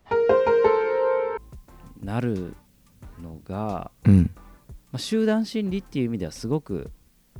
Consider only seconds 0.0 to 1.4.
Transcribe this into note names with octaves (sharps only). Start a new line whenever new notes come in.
A#4
C5
A#4
A4